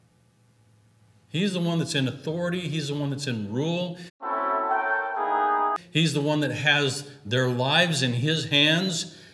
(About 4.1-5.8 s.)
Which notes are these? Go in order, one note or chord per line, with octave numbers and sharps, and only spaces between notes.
A3 C4 C#4 E4 F#4 A4
A4 A#4 C#5 G5
A#3 B3 D#4 E4 G#4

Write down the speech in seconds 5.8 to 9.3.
He's the one that has their lives in his hands.